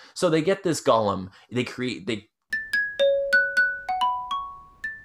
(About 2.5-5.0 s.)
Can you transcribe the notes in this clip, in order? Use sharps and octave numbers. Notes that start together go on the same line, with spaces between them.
A6
G#6
C#5
F#6
F#6
F#5
B5
C#6
A6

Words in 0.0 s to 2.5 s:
So they get this golem they create they